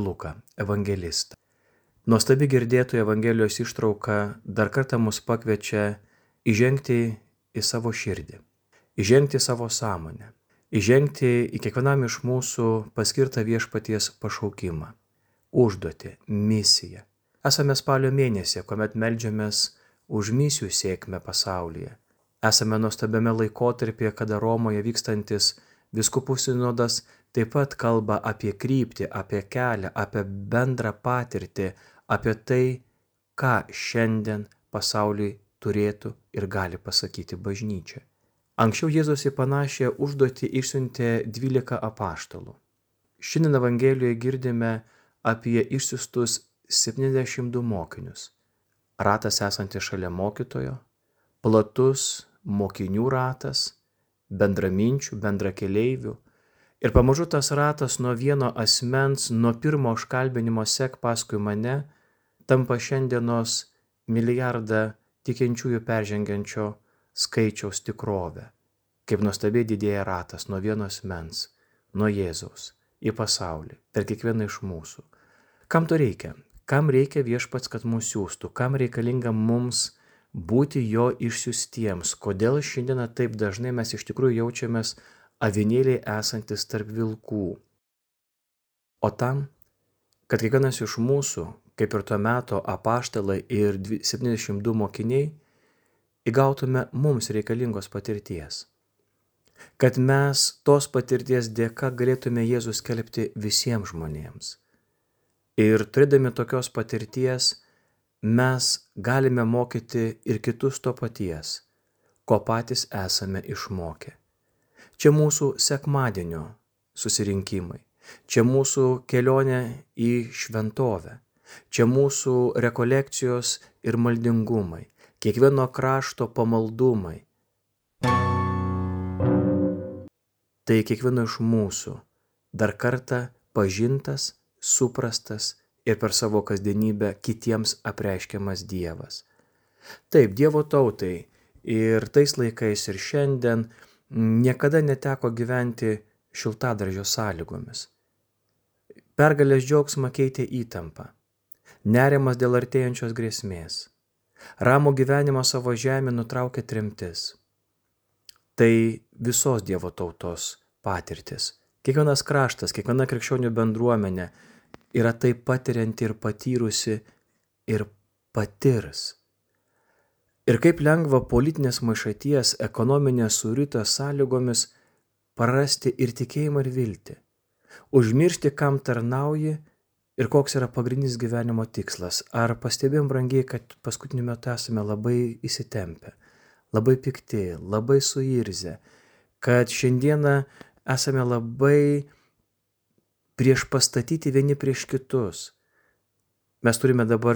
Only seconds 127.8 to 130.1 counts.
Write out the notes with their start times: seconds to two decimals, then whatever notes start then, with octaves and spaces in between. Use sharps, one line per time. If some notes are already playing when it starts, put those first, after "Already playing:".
128.03 F#2 B2 A5 C#6
129.20 G2 B2 F#3 D4 C5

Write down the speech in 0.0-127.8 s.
Luką, evangelistą. Nuostabi girdėtojų Evangelijos ištrauka dar kartą mus pakviečia įžengti į savo širdį, įžengti į savo sąmonę, įžengti į kiekvienam iš mūsų paskirtą viešpaties pašaukimą, užduotį, misiją. Esame spalio mėnesį, kuomet melžiamės už misijų sėkmę pasaulyje. Esame nuostabiame laikotarpyje, kada Romoje vykstantis viskupų sinodas taip pat kalba apie kryptį, apie kelią, apie bendrą patirtį, apie tai, ką šiandien pasauliui turėtų ir gali pasakyti bažnyčia. Anksčiau Jėzus į panašią užduotį išsiuntė 12 apaštalų. Šiandien Evangelijoje girdime apie išsiustus 72 mokinius. Ratas esantis šalia mokytojo, platus mokinių ratas, bendraminčių, bendrakeleivių. Ir pamažu tas ratas nuo vieno asmens, nuo pirmo užkalbinimo sek paskui mane, tampa šiandienos milijardą tikinčiųjų peržengiančio skaičiaus tikrovę. kaip nuostabiai didėja ratas nuo vienos mens, nuo Jėzaus į pasaulį, per kiekvieną iš mūsų. Kam to reikia? Kam reikia viešpats, kad mūsų siūstų? Kam reikalinga mums būti jo išsiustiems? Kodėl šiandieną taip dažnai mes iš tikrųjų jaučiamės avinėliai esantis tarp vilkų? O tam, kad kiekvienas iš mūsų, kaip ir tuo metu apaštalai ir 72 mokiniai, įgautume mums reikalingos patirties. Kad mes tos patirties dėka galėtume Jėzų skelbti visiems žmonėms. Ir turėdami tokios patirties, mes galime mokyti ir kitus to paties, ko patys esame išmokę. Čia mūsų sekmadienio susirinkimai, čia mūsų kelionė į šventovę, čia mūsų rekolekcijos ir maldingumai, kiekvieno krašto pamaldumai.